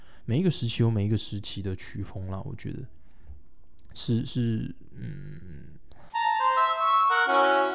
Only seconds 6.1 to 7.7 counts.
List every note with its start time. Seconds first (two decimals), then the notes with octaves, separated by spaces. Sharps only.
6.15 A5 A#5
6.40 C5
6.57 E5
6.80 C#6 E6
7.10 A#4 F#5
7.28 C#4 E4 F#4